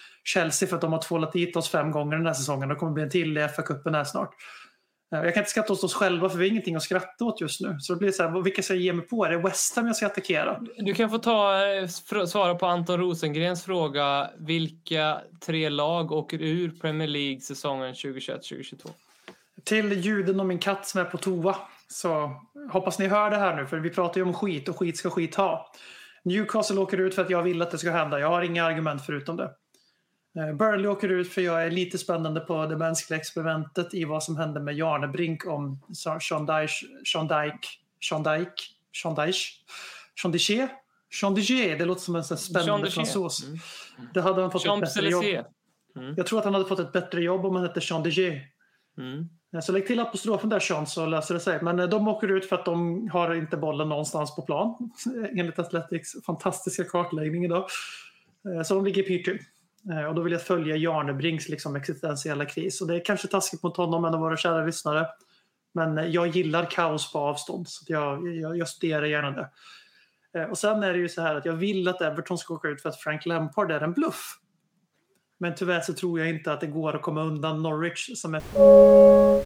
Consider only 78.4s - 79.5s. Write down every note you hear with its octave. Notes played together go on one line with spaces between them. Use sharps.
G#3 G#4 C#5